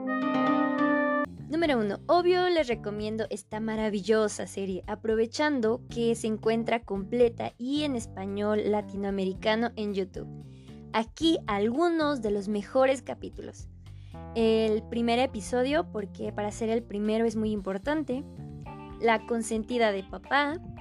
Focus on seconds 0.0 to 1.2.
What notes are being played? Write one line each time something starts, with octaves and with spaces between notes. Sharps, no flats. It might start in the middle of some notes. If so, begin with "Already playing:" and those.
Already playing: G#3 C4
D#5
D4
C4
D4
D4 D5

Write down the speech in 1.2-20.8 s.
Número 1. Obvio les recomiendo esta maravillosa serie, aprovechando que se encuentra completa y en español latinoamericano en YouTube. Aquí algunos de los mejores capítulos. El primer episodio, porque para ser el primero es muy importante. La consentida de papá,